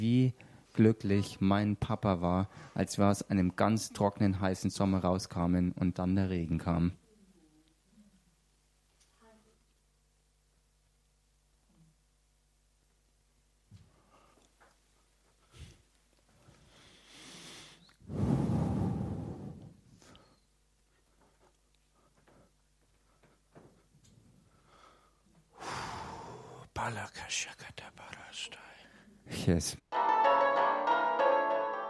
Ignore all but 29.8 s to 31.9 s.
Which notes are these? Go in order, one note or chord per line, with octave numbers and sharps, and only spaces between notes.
E3 G3 A#3 A4
A4
C#3 E3 A#3 C#5
C#5
D3 G3 A#3
E3 A#3 A#4
D3 F3 A3 C#5
E3 A3 C#5
G4